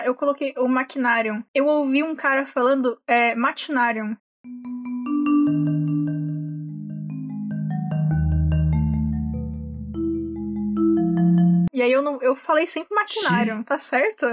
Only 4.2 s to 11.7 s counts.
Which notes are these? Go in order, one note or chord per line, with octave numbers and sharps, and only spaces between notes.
B3
B3
B3
D4
D4
D#3
D#3
D4
D#3
D#3
D#3
G#3
D#3
C4
G#3
D#3
F#3
D#3
D#2
D#3
D#3
A3
A3
F#3
B2
B2
G#3
E4
B2
G#3
G#3
E4
F3
F3
F3